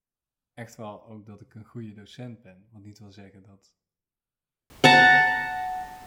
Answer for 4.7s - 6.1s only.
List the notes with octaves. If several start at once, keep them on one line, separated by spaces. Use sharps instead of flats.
F#5 A5 A#5